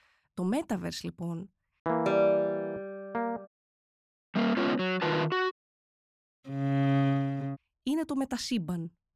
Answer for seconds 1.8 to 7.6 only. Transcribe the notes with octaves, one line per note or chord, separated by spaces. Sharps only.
E3 A#3
G3
A#3
G3 A#3
G#3 B3 C#4 F4
F#3
D#3 F4 B4 A5
F#4
C#3